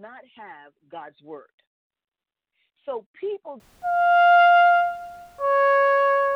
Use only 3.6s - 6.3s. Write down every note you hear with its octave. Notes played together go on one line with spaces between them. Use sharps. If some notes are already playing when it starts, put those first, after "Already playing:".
F5
C#5